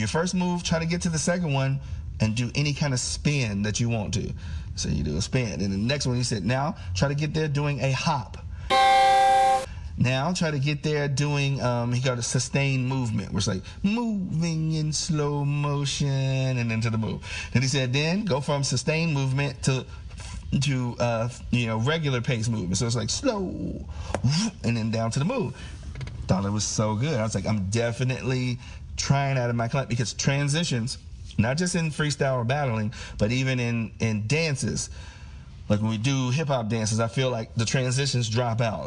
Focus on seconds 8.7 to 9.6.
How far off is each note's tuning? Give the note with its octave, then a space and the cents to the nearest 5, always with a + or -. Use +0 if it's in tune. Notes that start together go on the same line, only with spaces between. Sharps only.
G4 +0 C5 +35